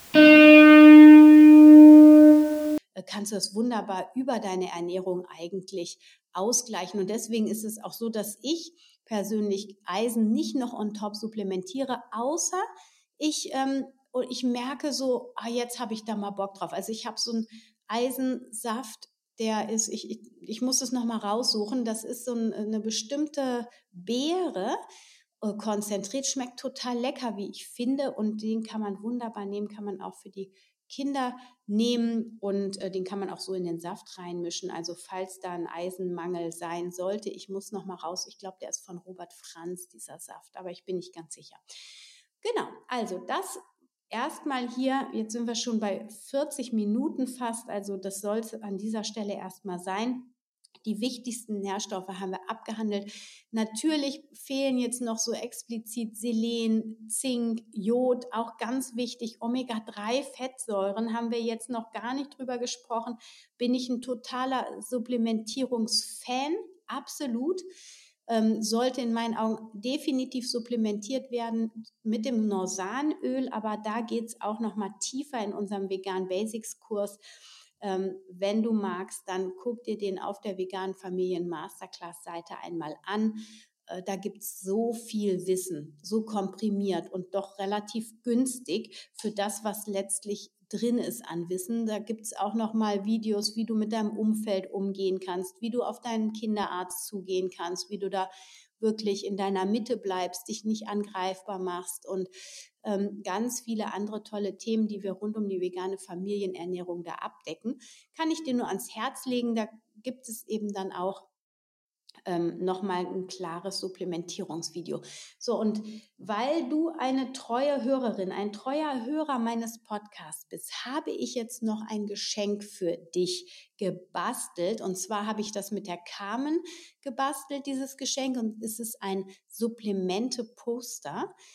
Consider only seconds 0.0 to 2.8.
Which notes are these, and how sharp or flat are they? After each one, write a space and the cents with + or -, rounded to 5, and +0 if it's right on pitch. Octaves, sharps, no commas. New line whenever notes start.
D#4 -40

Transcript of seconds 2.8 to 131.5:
äh, kannst du das wunderbar über deine Ernährung eigentlich ausgleichen. Und deswegen ist es auch so, dass ich persönlich Eisen nicht noch on top supplementiere, außer ich ähm, ich merke so, ah, jetzt habe ich da mal Bock drauf. Also ich habe so einen Eisensaft, der ist, ich, ich, ich muss es nochmal raussuchen, das ist so ein, eine bestimmte Beere, äh, konzentriert, schmeckt total lecker, wie ich finde. Und den kann man wunderbar nehmen, kann man auch für die Kinder nehmen und äh, den kann man auch so in den Saft reinmischen. Also falls da ein Eisenmangel sein sollte, ich muss noch mal raus. Ich glaube, der ist von Robert Franz dieser Saft, aber ich bin nicht ganz sicher. Genau, also das erstmal hier, jetzt sind wir schon bei 40 Minuten fast, also das soll es an dieser Stelle erstmal sein. Die wichtigsten Nährstoffe haben wir abgehandelt. Natürlich fehlen jetzt noch so explizit Selen, Zink, Jod, auch ganz wichtig. Omega-3-Fettsäuren haben wir jetzt noch gar nicht drüber gesprochen. Bin ich ein totaler Supplementierungsfan? Absolut. Ähm, sollte in meinen Augen definitiv supplementiert werden mit dem Norsanöl, aber da geht's auch noch mal tiefer in unserem Vegan Basics Kurs ähm, wenn du magst, dann guck dir den auf der veganen Familien Masterclass Seite einmal an. Äh, da gibt's so viel Wissen, so komprimiert und doch relativ günstig für das, was letztlich drin ist an Wissen. Da gibt's auch noch mal Videos, wie du mit deinem Umfeld umgehen kannst, wie du auf deinen Kinderarzt zugehen kannst, wie du da wirklich in deiner Mitte bleibst, dich nicht angreifbar machst und ähm, ganz viele andere tolle Themen, die wir rund um die vegane Familienernährung da abdecken, kann ich dir nur ans Herz legen. Da gibt es eben dann auch ähm, nochmal ein klares Supplementierungsvideo. So, und weil du eine treue Hörerin, ein treuer Hörer meines Podcasts bist, habe ich jetzt noch ein Geschenk für dich gebastelt. Und zwar habe ich das mit der Carmen gebastelt, dieses Geschenk. Und es ist ein Supplemente-Poster,